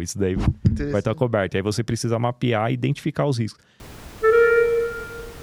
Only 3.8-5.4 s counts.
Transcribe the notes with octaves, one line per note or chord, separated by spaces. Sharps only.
A4
A#4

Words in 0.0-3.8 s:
Isso daí vai estar coberto. Aí você precisa mapear e identificar os riscos.